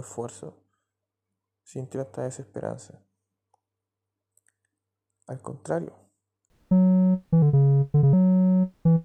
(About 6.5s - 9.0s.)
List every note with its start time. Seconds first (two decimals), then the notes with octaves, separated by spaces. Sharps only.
6.71 F#3
7.32 E3
7.42 D3
7.53 C#3
7.94 D3
8.03 C#3
8.13 F#3
8.85 E3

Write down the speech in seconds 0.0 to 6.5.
esfuerzo sintiera esta desesperanza. Al contrario,